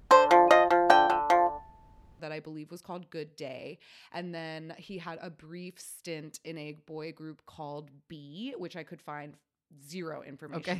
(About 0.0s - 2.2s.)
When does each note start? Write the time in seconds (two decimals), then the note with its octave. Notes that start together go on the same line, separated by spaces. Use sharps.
0.11 D3 C5
0.31 F3
0.51 F3 D#5
0.70 F3
0.90 D3 G5
1.10 D3
1.30 F3